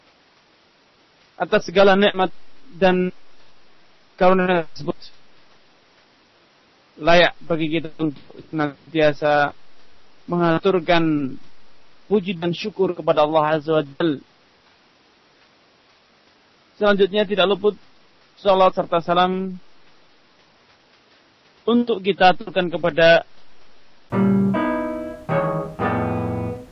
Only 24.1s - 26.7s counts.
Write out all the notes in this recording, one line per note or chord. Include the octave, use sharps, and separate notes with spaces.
A#2 C#3 G3
B3 D#4 E4
D#3 E3 G#3 C#5
F2 A2 G#3 B3 D5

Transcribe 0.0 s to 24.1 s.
atas segala nikmat dan karunia tersebut layak bagi kita untuk senantiasa mengaturkan puji dan syukur kepada Allah Azza wa Jal. Selanjutnya tidak luput salat serta salam untuk kita aturkan kepada